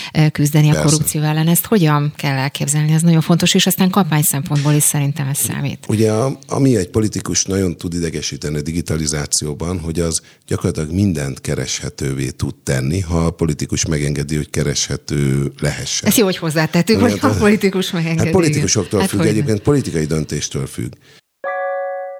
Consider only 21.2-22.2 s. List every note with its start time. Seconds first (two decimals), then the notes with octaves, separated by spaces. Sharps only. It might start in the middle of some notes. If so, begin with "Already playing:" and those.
21.44 C#5 F#5 D6 B6